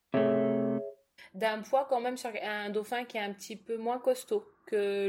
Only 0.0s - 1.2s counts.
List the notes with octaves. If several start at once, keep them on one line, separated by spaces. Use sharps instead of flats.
C3 A3 G#4 C#5 E5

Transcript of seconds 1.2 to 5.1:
d'un poids quand même sur un dauphin qui est un petit peu moins costaud que